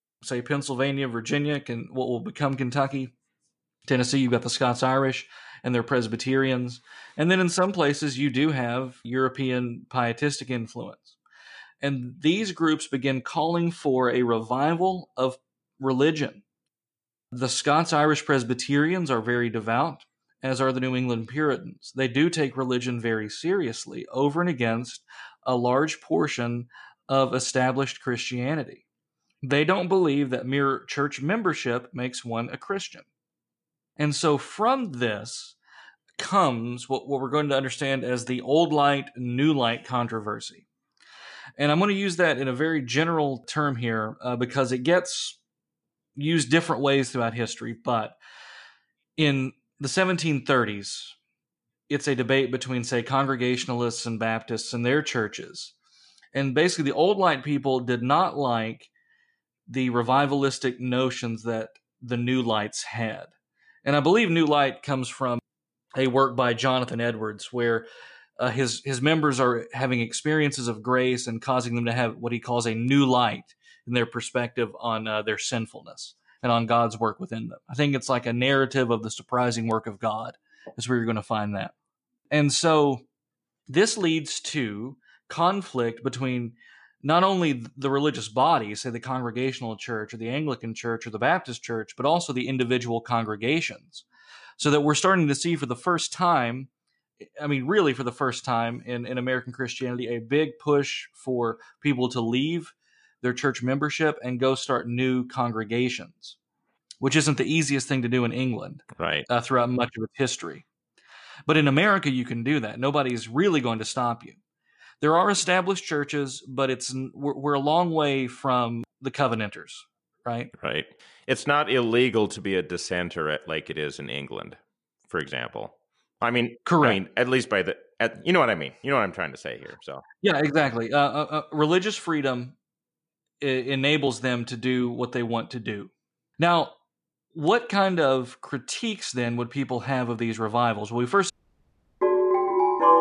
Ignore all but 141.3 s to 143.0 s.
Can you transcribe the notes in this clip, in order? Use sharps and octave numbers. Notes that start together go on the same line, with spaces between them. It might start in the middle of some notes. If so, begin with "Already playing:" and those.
F#4 G#4 D5 A5
F#4 G5
F4 F#4
G#5
E4 B4 D5 A5 C6 D6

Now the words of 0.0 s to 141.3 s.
say Pennsylvania, Virginia, can what will become Kentucky, Tennessee, you've got the Scots Irish and their Presbyterians, and then in some places you do have European pietistic influence. And these groups begin calling for a revival of religion. The Scots Irish Presbyterians are very devout, as are the New England Puritans. They do take religion very seriously over and against a large portion of established Christianity. They don't believe that mere church membership makes one a Christian. And so from this comes what, what we're going to understand as the old light, new light controversy. And I'm going to use that in a very general term here uh, because it gets used different ways throughout history. But in the 1730s, it's a debate between, say, Congregationalists and Baptists and their churches. And basically, the old light people did not like the revivalistic notions that the new lights had. And I believe New Light comes from a work by Jonathan Edwards, where uh, his his members are having experiences of grace and causing them to have what he calls a new light in their perspective on uh, their sinfulness and on God's work within them. I think it's like a narrative of the surprising work of God. Is where you're going to find that. And so this leads to conflict between not only the religious bodies, say the Congregational Church or the Anglican Church or the Baptist Church, but also the individual congregations. So that we're starting to see for the first time I mean, really for the first time in, in American Christianity, a big push for people to leave their church membership and go start new congregations, which isn't the easiest thing to do in England right. Uh, throughout much of its history. But in America, you can do that. Nobody's really going to stop you. There are established churches, but it's we're, we're a long way from the Covenanters, right? Right. It's not illegal to be a dissenter at, like it is in England, for example. I mean, correct. I mean, at least by the, at, you know what I mean. You know what I'm trying to say here. So yeah, exactly. Uh, uh, uh religious freedom enables them to do what they want to do. Now, what kind of critiques then would people have of these revivals? Well, we first